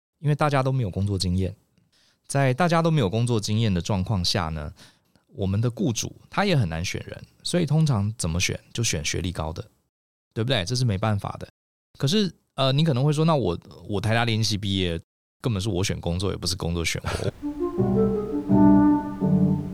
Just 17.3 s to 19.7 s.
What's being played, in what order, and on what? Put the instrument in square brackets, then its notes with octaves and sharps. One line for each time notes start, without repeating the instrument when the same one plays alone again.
[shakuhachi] D4
F4
[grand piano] C2 B2 G3 [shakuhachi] F#4
[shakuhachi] A4
G#4
D4
[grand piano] C2 B2 G3 [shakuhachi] D4
[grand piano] F#2 D3 G3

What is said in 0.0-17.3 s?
因为大家都没有工作经验，在大家都没有工作经验的状况下呢，我们的雇主他也很难选人，所以通常怎么选，就选学历高的，对不对？这是没办法的。可是，呃，你可能会说，那我我台大联系毕业。根本是我选工作，也不是工作选我。